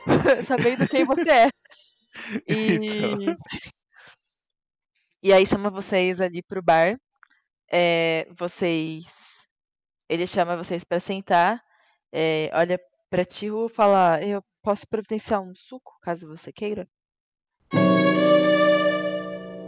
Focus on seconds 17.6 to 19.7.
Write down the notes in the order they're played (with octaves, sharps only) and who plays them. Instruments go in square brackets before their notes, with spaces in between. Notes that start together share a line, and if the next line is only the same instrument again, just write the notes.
[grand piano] C3 D#3 F#3 [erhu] C#5
[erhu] D5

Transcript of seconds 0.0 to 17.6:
sabendo quem você é. E, Então. e aí chama vocês ali pro bar. É, vocês. Ele chama vocês pra sentar. É, olha pra ti e fala: Eu posso providenciar um suco, caso você queira.